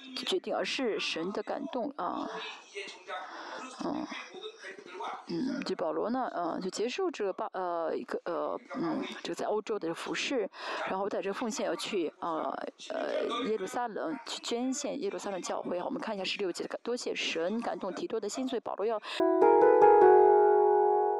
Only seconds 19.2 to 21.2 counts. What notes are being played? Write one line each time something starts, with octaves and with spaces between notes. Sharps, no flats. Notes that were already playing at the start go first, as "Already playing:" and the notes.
Already playing: E4 F#4
G#4 A#4
A4 B4
G#4 A#4
F#4 G#4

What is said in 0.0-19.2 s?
决定，而是神的感动啊，嗯。嗯，就保罗呢，呃，就结束这个巴呃一个呃嗯，就在欧洲的服饰，然后带着奉献要去呃呃耶路撒冷去捐献耶路撒冷教会。我们看一下十六节的多谢神感动提多的心，所以保罗要